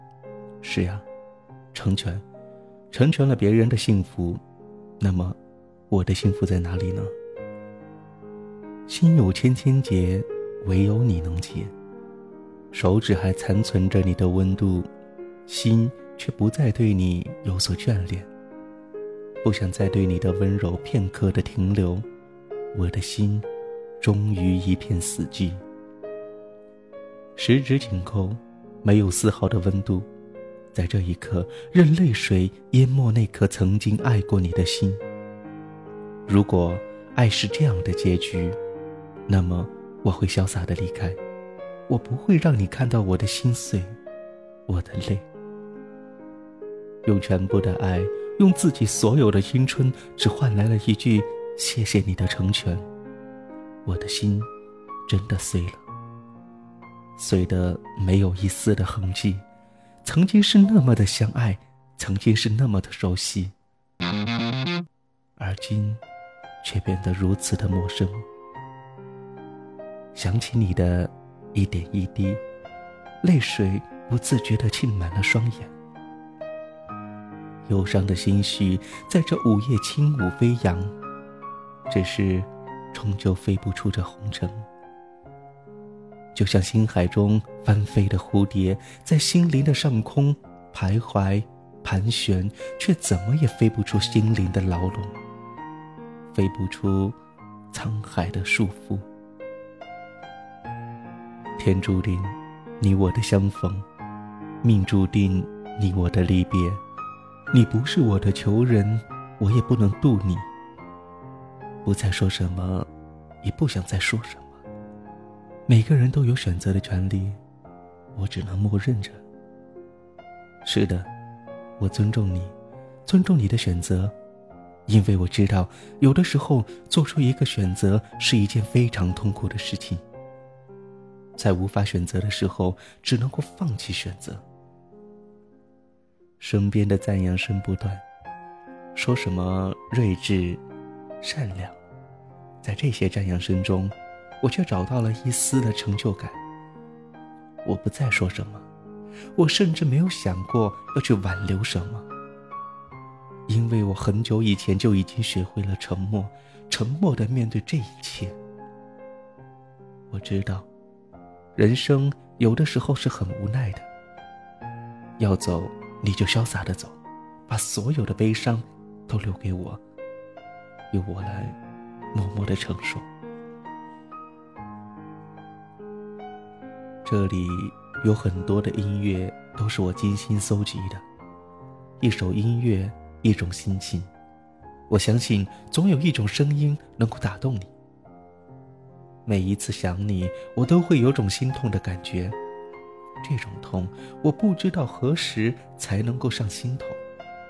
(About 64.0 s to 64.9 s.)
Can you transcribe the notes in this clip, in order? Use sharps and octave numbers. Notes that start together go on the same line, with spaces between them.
F2
G#2
A#2
A#2
C3
F3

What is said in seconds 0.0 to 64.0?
是呀，成全，成全了别人的幸福，那么我的幸福在哪里呢？心有千千结，唯有你能解。手指还残存着你的温度，心。却不再对你有所眷恋，不想再对你的温柔片刻的停留，我的心终于一片死寂。十指紧扣，没有丝毫的温度，在这一刻，任泪水淹没那颗曾经爱过你的心。如果爱是这样的结局，那么我会潇洒的离开，我不会让你看到我的心碎，我的泪。用全部的爱，用自己所有的青春，只换来了一句“谢谢你的成全”。我的心真的碎了，碎的没有一丝的痕迹。曾经是那么的相爱，曾经是那么的熟悉，